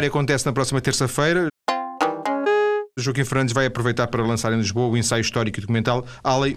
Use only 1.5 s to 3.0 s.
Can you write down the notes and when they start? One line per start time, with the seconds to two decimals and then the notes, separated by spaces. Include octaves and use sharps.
1.68 C4 F4
2.01 D#3 E3 G3
2.25 G#3 C#4
2.46 G#4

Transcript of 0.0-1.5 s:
acontece na próxima terça-feira.